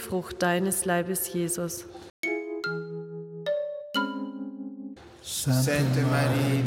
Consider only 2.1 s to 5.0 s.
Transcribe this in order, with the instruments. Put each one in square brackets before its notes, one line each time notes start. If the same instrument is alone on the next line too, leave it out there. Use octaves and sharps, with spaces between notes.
[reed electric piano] E4 F4 G#4 [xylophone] C#7
[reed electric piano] E3 G#4 [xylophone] F6
[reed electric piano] C#5 [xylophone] D5
[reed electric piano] G#3 C4 C#4 [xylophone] B5 F6 F#7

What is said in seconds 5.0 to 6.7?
Sainte Marie,